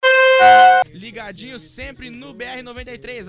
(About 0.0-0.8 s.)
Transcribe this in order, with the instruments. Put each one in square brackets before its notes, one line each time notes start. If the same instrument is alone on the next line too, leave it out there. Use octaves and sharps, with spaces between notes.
[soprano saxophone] C5
[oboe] F#5